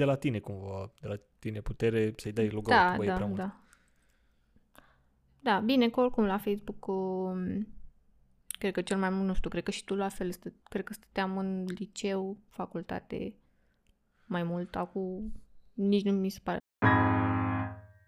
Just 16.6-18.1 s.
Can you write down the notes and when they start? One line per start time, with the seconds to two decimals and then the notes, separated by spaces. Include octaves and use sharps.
16.82 F2 G#2 B5 G#6 A#6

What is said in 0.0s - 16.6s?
la tine cumva, de la tine putere să-i dai logout, Da, băi, e da, prea mult. da. Da, bine că oricum la Facebook um, cred că cel mai mult, nu știu, cred că și tu la fel, stă, cred că stăteam în liceu, facultate mai mult. Acum nici nu mi se, pare,